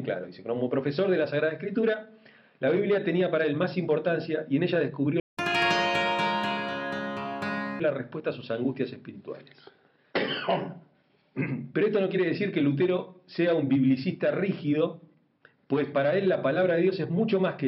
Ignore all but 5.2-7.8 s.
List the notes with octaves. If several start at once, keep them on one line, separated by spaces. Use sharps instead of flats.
F4
G#4
A#4
C#5
G#3 D#5
G#3 A#4
G#3 A#4
C#3 G#4
G#3
G#3
C#3
G#3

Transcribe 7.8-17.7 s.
la respuesta a sus angustias espirituales. Pero esto no quiere decir que Lutero sea un biblicista rígido pues para él la palabra de Dios es mucho más que